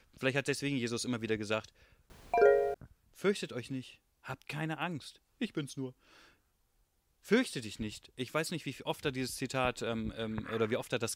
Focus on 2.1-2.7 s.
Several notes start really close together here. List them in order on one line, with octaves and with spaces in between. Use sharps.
F5 A#4 G#4 C#5